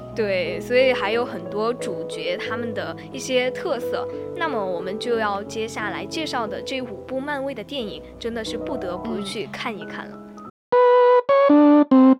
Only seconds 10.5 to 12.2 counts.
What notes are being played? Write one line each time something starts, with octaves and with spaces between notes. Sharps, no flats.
B4
C#5
D4
C4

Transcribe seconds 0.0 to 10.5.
对，所以还有很多主角他们的一些特色。那么我们就要接下来介绍的这五部漫威的电影，真的是不得不去看一看了。